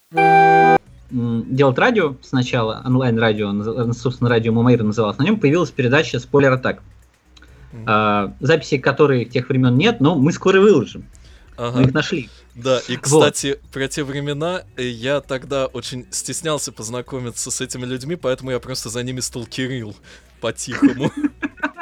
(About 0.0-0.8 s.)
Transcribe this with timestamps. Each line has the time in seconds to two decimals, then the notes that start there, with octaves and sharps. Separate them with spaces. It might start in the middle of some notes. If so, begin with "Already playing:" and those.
0.15 E3 G4
0.60 B3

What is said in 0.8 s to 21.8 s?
делать радио сначала, онлайн-радио, собственно, радио Мамаира называлось. На нем появилась передача «Спойлер Атак», э, записей которой тех времен нет, но мы скоро выложим. Мы Ага. их нашли. Да, и, кстати, про те времена э, я тогда очень стеснялся познакомиться с этими людьми, поэтому я просто за ними сталкерил по-тихому.